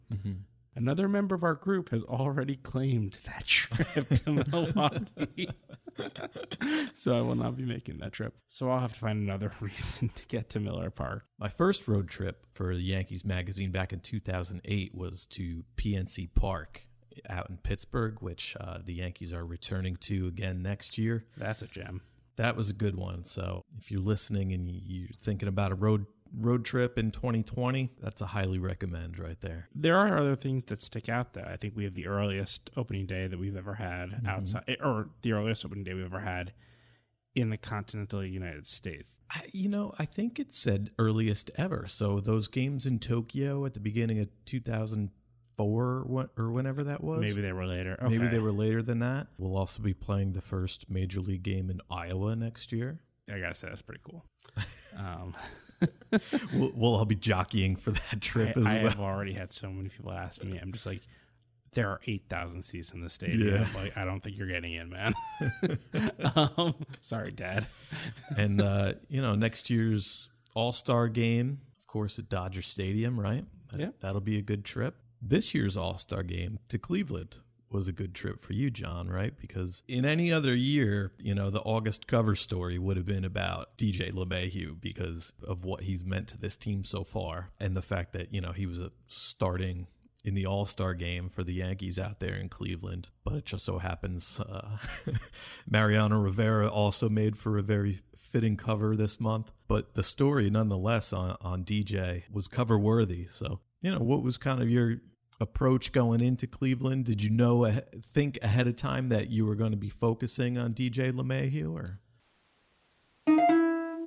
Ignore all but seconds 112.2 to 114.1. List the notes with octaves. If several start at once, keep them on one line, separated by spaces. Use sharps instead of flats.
D#4
F5
E4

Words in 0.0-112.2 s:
Mm-hmm. Another member of our group has already claimed that trip to Milwaukee. so I will not be making that trip. So I'll have to find another reason to get to Miller Park. My first road trip for the Yankees magazine back in 2008 was to PNC Park out in Pittsburgh, which uh, the Yankees are returning to again next year. That's a gem. That was a good one. So if you're listening and you're thinking about a road road trip in 2020, that's a highly recommend right there. There are other things that stick out though. I think we have the earliest opening day that we've ever had mm-hmm. outside, or the earliest opening day we've ever had in the continental United States. I, you know, I think it said earliest ever. So those games in Tokyo at the beginning of 2004 or whenever that was. Maybe they were later. Maybe they were later than that. We'll also be playing the first major league game in Iowa next year. I gotta say that's pretty cool. Um, We'll, we'll all be jockeying for that I, trip as I well. have already had so many people ask me. I'm just like, there are eight thousand seats in the stadium. Yeah. Like, I don't think you're getting in, man. um, sorry, Dad. and uh, you know, next year's All Star game, of course, at Dodger Stadium, right? That, Yeah. that'll be a good trip. This year's All Star game to Cleveland was a good trip for you, John, right? Because in any other year, you know, the August cover story would have been about DJ LeMahieu because of what he's meant to this team so far, and the fact that you know he was a starting in the All Star game for the Yankees out there in Cleveland. But it just so happens uh, Mariano Rivera also made for a very fitting cover this month. But the story, nonetheless, on, on DJ was cover worthy. So, you know, what was kind of your approach going into Cleveland? Did you know, think ahead of time that you were going to be focusing on DJ LeMahieu or?